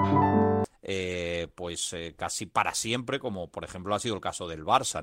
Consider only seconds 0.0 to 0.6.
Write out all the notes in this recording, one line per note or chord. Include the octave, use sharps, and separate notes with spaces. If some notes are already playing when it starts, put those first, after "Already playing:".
Already playing: G2 B5
D3 B5
A5
A3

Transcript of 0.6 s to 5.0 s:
eh, pues eh, casi para siempre, como por ejemplo ha sido el caso del Barça,